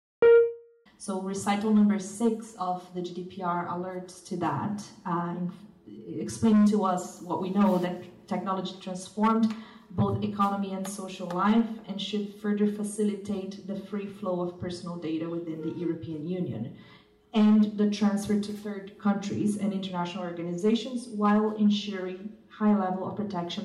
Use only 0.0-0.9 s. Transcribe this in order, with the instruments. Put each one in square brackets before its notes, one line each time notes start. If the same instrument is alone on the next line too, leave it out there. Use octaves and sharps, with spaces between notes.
[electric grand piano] A#4